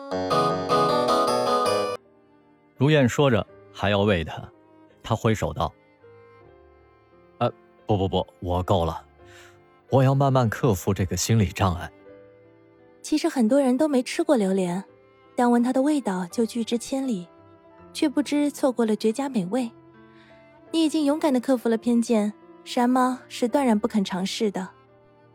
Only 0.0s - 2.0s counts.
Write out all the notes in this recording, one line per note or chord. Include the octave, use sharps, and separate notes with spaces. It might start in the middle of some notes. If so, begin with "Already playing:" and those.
Already playing: C#4
F#2
C#3 E3 G#3 B3
F#2
C#3 E3 G#3 B3
B2 D4
G#3 B3 C#4 E4
B2 A4 C#5
G#3 B3
G#2 B4 D5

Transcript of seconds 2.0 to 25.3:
如燕说着，还要喂他，他挥手道：“呃，不不不，我够了，我要慢慢克服这个心理障碍。”其实很多人都没吃过榴莲。但闻它的味道就拒之千里，却不知错过了绝佳美味。你已经勇敢的克服了偏见，山猫是断然不肯尝试的。